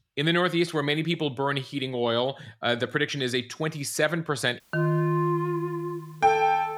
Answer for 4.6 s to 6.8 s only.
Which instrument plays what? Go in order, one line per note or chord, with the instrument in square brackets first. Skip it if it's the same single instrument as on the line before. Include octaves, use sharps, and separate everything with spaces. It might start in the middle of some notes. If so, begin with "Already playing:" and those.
[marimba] D#3 [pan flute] F4
[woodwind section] A4 [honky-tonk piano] G5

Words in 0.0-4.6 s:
In the Northeast, where many people burn heating oil, uh, the prediction is a 27%